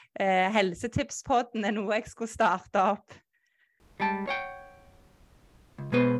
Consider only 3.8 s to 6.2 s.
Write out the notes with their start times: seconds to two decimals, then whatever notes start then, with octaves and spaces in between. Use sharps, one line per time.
4.00 G3 G#3 G5 A5
4.27 C#5 F#5 G5
5.78 C#2
5.92 B2 G#3 B3 B4 C5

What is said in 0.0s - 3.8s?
eh, Helsetipspodden er noe jeg skulle starte opp.